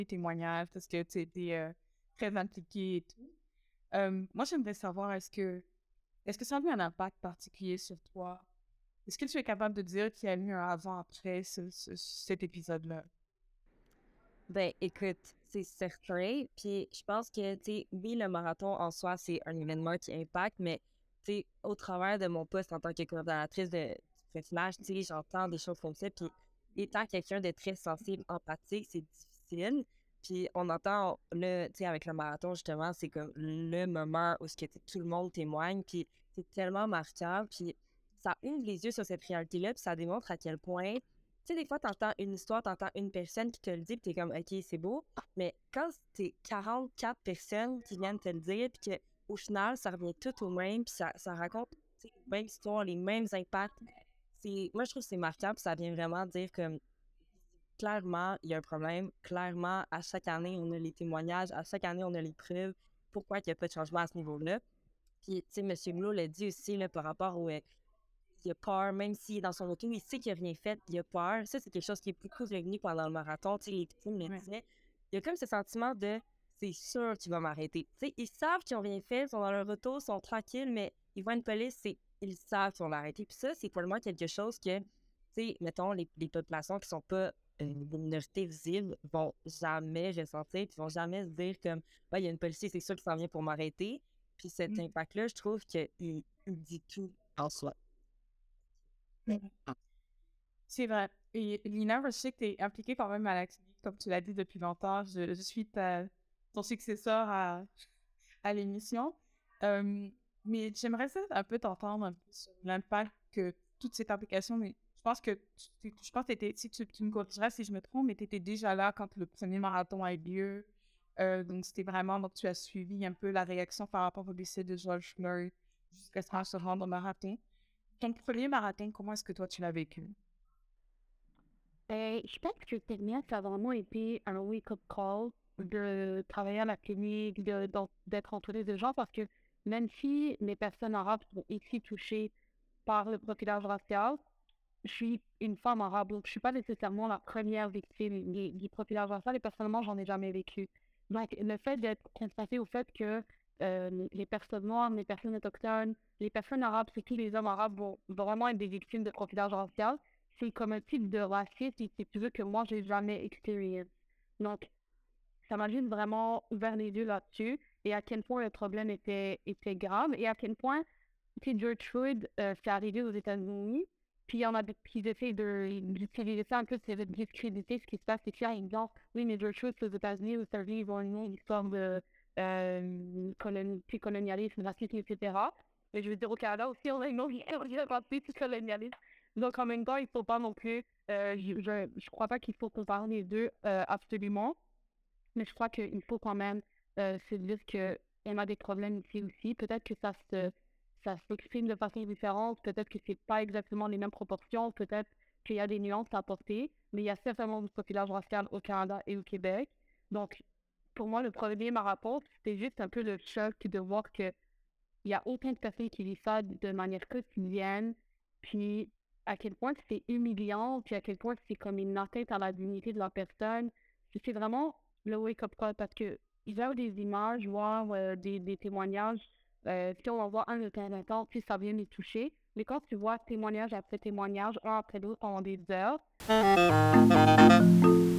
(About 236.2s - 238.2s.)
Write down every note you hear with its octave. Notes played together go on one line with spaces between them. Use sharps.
A3
G3
F3
A2 D#3
A3 C4 F4
F3
A2 D#3
D#3
D#3 A3 C4 F4
F3
F3
C4 F4 A4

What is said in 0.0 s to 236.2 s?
les témoignages parce que tu étais euh, très impliqué et tout. moi, j'aimerais savoir, est-ce que, est-ce que ça a eu un impact particulier sur toi? Est-ce que tu es capable de dire qu'il y a eu un avant-après cet épisode-là? Ben, écoute, c'est certain. Puis je pense que, tu sais, oui, le marathon en soi, c'est un événement qui impacte, mais au travers de mon poste en tant que coordonnatrice de personnage, j'entends des choses comme ça. Puis, étant quelqu'un de très sensible, empathique, c'est difficile. Puis, on entend, le, tu sais, avec le marathon, justement, c'est comme le moment où tout le monde témoigne. Puis, c'est tellement marquant. Puis, ça ouvre les yeux sur cette réalité-là. Puis, ça démontre à quel point, tu sais, des fois, t'entends une histoire, t'entends une personne qui te le dit, puis t'es comme, OK, c'est beau. Mais quand c'est 44 personnes qui viennent te le dire, puis que au final, ça revient tout au même, puis ça, raconte les mêmes histoires, les mêmes impacts. Moi, je trouve que c'est marquant, puis ça vient vraiment dire que clairement, il y a un problème. Clairement, à chaque année, on a les témoignages, à chaque année, on a les preuves. Pourquoi il n'y a pas de changement à ce niveau-là? Puis, tu sais, M. Moulot l'a dit aussi là, par rapport au. Euh, il a peur, même s'il est dans son auto, il sait qu'il n'a rien fait, il a peur. Ça, c'est quelque chose qui est beaucoup revenu pendant le marathon. Tu sais, les victimes le disaient. Il y a comme ce sentiment de c'est sûr tu vas m'arrêter. Tu sais, ils savent qu'ils n'ont rien fait, ils sont dans leur auto, ils sont tranquilles, mais ils voient une police, c'est ils savent qu'ils vont l'arrêter. Puis ça, c'est pour moi quelque chose que, tu sais, mettons, les, les, populations qui sont pas une minorité visible vont jamais ressentir, puis vont jamais se dire comme, bah, il y a une policier, c'est sûr qu'il s'en vient pour m'arrêter. Puis cet mmh. impact-là, je trouve qu'il il dit tout en soi. C'est vrai. Et Lina, je sais que tu es impliquée quand même à la clinique, comme tu l'as dit depuis longtemps. Je, je suis ta, ton successeur à, à l'émission. Euh, mais j'aimerais un peu t'entendre un peu sur l'impact que toute cette application, mais je pense que je pense que si tu, tu, me corrigeras si je me trompe, mais tu étais déjà là quand le premier marathon a eu lieu. Euh, donc c'était vraiment, donc tu as suivi un peu la réaction par rapport au lycée de George Floyd jusqu'à ce se rendre au marathon. Ton premier marathon, comment est-ce que toi tu l'as vécu? Euh, je pense que le mien, ça a vraiment été un wake-up call de travailler à la clinique, d'être entouré de gens parce que même si les personnes arabes sont ici touchées par le profilage racial, je suis une femme arabe, donc je suis pas nécessairement la première victime du, profilage racial et personnellement, j'en ai jamais vécu. Donc, le fait d'être confronté au fait que euh, les personnes noires, les personnes autochtones, les personnes arabes, tous les hommes arabes vont vraiment être des victimes de profilage racial, c'est comme un type de racisme, si tu veux, que moi, j'ai jamais expérimenté. Donc, ça m'a juste vraiment ouvert les yeux là-dessus et à quel point le problème était, était grave et à quel point, tu George Floyd, euh, c'est arrivé aux États-Unis, puis il y en a qui essaient d'utiliser ça un peu, c'est de discréditer ce qui se passe. C'est clair, exemple, oui, mais George Floyd, aux États-Unis, aux États-Unis, ils ont une histoire de euh, colonialisme, racisme, etc. Mais je veux dire, au Canada aussi, on a une autre racisme, colonialisme. Donc, en même temps, il ne faut pas non plus, euh, je ne crois pas qu'il faut comparer les deux euh, absolument. Mais je crois qu'il faut quand même euh, se dire qu'elle a des problèmes ici aussi. Peut-être que ça se ça s'exprime de façon différente. Peut-être que c'est pas exactement les mêmes proportions. Peut-être qu'il y a des nuances à apporter. Mais il y a certainement du profilage racial au Canada et au Québec. Donc, pour moi, le premier ma réponse, c'était juste un peu le choc de voir que il y a aucun de personnes qui vivent ça de manière quotidienne. Puis, à quel point c'est humiliant, puis à quel point c'est comme une atteinte à la dignité de la personne. C'est vraiment le wake-up call parce que il y a des images, voir euh, des, témoignages. Euh, si on en voit un de temps en temps, puis ça vient les toucher. Mais quand tu vois témoignage après témoignage, un après l'autre pendant des heures,